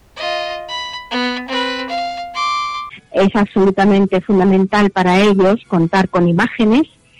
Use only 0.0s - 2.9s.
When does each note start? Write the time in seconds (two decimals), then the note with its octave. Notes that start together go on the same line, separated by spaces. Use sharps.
0.16 F4 D#5
0.69 B5
1.11 B3
1.48 C4 B4
1.89 F5
2.34 C6 D6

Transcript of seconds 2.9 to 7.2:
es absolutamente fundamental para ellos contar con imágenes